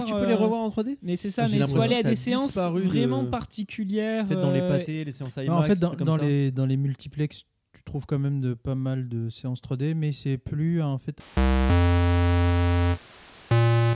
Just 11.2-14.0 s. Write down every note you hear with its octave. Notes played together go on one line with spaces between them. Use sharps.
C2
F2
A#2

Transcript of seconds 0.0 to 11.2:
Ah, tu peux euh, les revoir en 3D Mais c'est ça, J'ai mais il faut l'impression aller à des a séances de- vraiment particulières. Peut-être dans les euh, pâtés, les séances IMAX. Non, en fait, dans, dans les, dans les multiplex, tu trouves quand même de, pas mal de séances 3D, mais c'est plus en fait